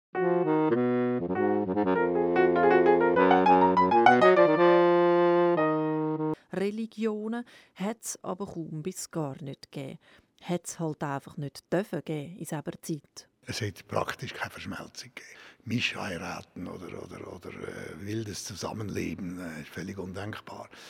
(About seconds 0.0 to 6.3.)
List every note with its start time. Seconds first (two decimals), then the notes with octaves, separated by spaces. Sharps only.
0.15 F3 F#4
0.45 D#3
0.70 A#2
0.74 B2
1.20 F2
1.28 F#2
1.35 G#2 F#4
1.66 F#2
1.75 G#2
1.85 F#2
1.95 F2 A#4
2.15 G#4
2.36 F#4
2.56 F4
2.63 G#4
2.71 F#4
2.86 G#4
3.01 A#4
3.16 F#2 B4
3.31 F#5
3.46 F#2 G#5
3.61 A#5
3.76 F#2 B5
3.91 A#2 G#5
4.06 B2 F#5
4.21 F#3 D#5
4.36 F3 D5
4.47 D#3
4.57 F3
5.56 D#3 D#5
6.18 D#3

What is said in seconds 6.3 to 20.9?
Religionen hat es aber kaum bis gar nicht gegeben hat es halt einfach nicht dürfen geben in dieser Zeit. Es hat praktisch keine Verschmelzung gegeben. Mischheiraten oder, oder, oder äh, wildes Zusammenleben äh, ist völlig undenkbar.